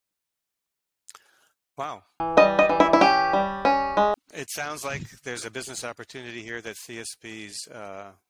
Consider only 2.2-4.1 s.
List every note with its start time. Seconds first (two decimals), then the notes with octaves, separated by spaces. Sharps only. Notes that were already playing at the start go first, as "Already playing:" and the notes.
Already playing: E3
2.37 G3 D#5
2.59 D#5
2.69 E3
2.80 E4
2.93 E4
3.01 C#4 G4
3.33 G3
3.65 C#4
3.97 G#3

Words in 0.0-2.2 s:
Wow.